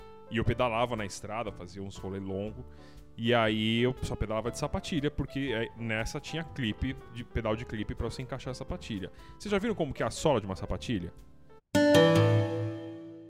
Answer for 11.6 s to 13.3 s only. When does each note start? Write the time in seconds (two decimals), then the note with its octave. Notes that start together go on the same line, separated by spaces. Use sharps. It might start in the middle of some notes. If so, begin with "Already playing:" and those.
11.75 D4
11.94 E3
12.15 A2